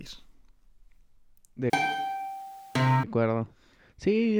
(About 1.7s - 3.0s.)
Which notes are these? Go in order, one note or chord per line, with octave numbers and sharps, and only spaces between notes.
G5
C3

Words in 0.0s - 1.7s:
ir. De